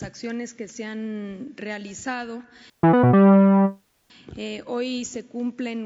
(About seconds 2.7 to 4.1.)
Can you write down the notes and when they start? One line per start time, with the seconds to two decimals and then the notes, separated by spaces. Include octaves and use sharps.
2.83 E3
2.93 B3
3.03 B2
3.13 G3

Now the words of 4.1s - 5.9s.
Eh, hoy se cumplen